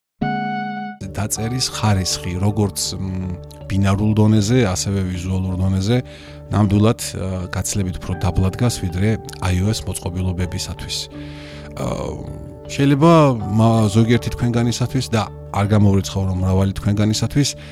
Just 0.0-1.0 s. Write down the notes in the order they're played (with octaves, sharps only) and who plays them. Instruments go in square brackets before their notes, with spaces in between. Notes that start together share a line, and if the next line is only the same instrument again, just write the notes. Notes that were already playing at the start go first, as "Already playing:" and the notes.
[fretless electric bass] D3 A#3 C4 [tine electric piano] G#3 [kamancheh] F#5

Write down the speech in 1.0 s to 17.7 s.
დაწერის ხარისხი, როგორც ბინარულ დონეზე, ასევე ვიზუალურ დონეზე, ნამდვილად გაცლებით უფრო დაბლა დგას ვიდრე iOS მოწყობილობებისათვის. აა შეიძლება ზოგიერთი თქვენგანისათვის და არ გამოვრიცხავ რომ მრავალი თქვენგანისათვის